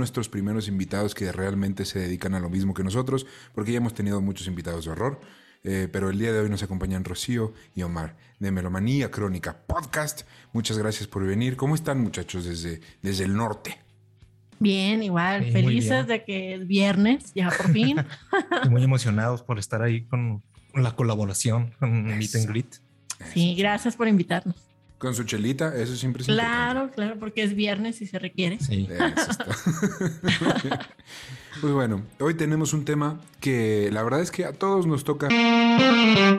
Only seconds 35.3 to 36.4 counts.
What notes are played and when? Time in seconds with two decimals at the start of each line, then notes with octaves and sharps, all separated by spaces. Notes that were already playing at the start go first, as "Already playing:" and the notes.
Already playing: A#3
35.79 C4
35.90 A#3
36.03 A3
36.15 G3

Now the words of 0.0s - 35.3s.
nuestros primeros invitados que realmente se dedican a lo mismo que nosotros, porque ya hemos tenido muchos invitados de horror. Eh, pero el día de hoy nos acompañan Rocío y Omar de Melomanía Crónica Podcast. Muchas gracias por venir. ¿Cómo están muchachos desde, desde el norte? Bien, igual, felices de que es viernes, ya por fin. muy emocionados por estar ahí con la colaboración, con Meet and Greet. Sí, gracias por invitarnos. Con su chelita, eso siempre es Claro, claro, porque es viernes y se requiere. Sí. pues bueno, hoy tenemos un tema que la verdad es que a todos nos toca